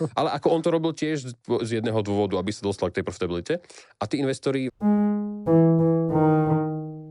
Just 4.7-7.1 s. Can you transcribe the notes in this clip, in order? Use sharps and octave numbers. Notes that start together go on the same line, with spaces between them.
G#3
E3
E3
D#3